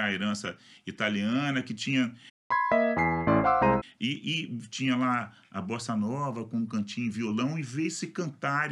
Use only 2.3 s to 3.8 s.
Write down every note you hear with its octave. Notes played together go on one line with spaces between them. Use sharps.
B5 C6 G#6
A#3 D#5 E5 B6
E2 G#5 B6 C7
A1 A2 C#4 D5 C6
C5 F5 F#5 C6 D6 E6
C2 G#3 C5 A#5 C6 D#7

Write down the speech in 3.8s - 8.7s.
e, e, tinha lá a bossa nova com um cantinho violão e veio se cantar